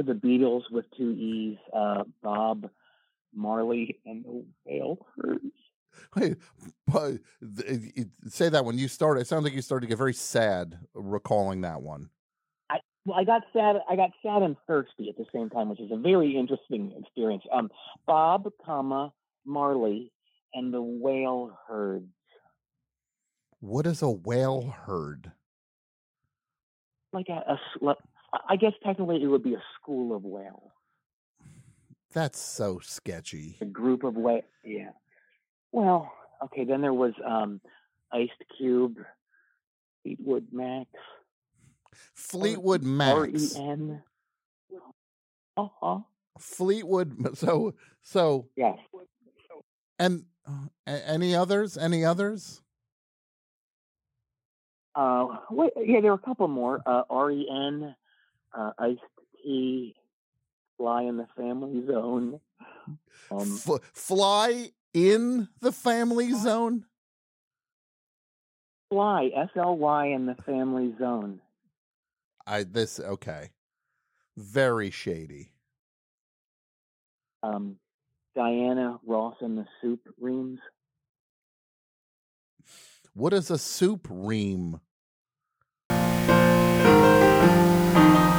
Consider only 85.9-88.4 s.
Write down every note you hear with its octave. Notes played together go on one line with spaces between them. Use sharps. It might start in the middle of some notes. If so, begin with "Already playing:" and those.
Already playing: A#2 F3
A#2 F3 C5
C5
G#2 D#3 A#4
C5
G4
G2 F3
F2 D#3 D#4
D#4